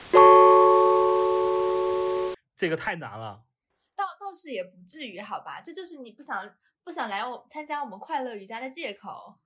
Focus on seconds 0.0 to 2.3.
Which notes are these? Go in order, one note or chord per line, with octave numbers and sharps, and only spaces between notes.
F#4 A4 C#5 A5 C#6